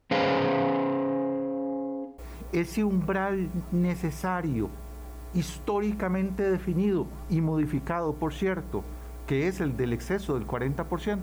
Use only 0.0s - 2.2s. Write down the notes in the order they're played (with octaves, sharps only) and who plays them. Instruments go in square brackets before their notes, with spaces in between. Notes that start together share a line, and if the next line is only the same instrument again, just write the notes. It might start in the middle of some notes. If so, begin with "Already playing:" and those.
[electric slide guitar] C#4 G#4 B4 C5 F5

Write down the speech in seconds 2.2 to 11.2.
ese umbral necesario, históricamente definido y modificado, por cierto, que es el del exceso del 40%